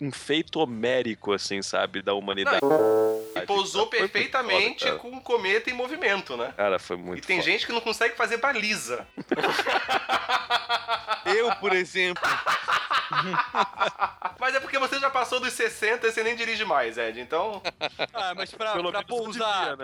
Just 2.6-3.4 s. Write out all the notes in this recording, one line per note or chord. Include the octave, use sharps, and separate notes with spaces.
C#3
D#3
A2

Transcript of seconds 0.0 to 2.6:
Um feito homérico, assim, sabe, da humanidade.